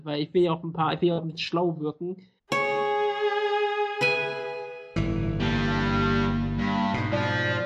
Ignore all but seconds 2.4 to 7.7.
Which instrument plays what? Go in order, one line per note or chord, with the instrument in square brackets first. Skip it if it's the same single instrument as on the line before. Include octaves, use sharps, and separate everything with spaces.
[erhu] G#4 [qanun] C#5
[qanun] B4 E5 G#5
[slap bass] G1 E3 [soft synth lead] A2
[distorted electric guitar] G3 D4 [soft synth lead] A#3
[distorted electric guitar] G2
[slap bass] G#2 B2
[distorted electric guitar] F3 [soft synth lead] D5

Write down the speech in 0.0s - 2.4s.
Weil ich will ja auch ein paar, ich will ja auch mit schlau wirken,